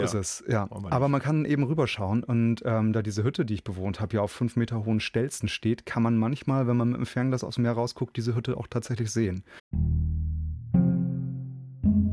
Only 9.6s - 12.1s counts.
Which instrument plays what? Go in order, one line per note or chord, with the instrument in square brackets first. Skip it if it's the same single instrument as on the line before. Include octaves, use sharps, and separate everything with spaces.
[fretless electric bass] D#1
C3 F3 C4
F2 G#3 A3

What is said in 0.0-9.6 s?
ist es, ja. Aber man kann eben rüberschauen und ähm, da diese Hütte, die ich bewohnt habe, ja auf fünf Meter hohen Stelzen steht, kann man manchmal, wenn man mit dem Fernglas aus dem Meer rausguckt, diese Hütte auch tatsächlich sehen.